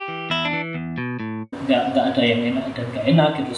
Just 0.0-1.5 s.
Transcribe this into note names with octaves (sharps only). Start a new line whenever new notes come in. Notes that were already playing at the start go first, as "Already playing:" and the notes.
Already playing: G4
E3
E2 E4
D4
E3
E2
B2
A2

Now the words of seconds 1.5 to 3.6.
nggak nggak ada yang enak dan nggak enak gitu.